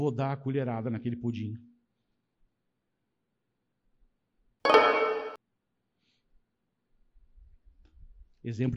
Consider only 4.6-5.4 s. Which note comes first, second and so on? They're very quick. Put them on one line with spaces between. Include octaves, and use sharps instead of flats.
C#5 D#5 A4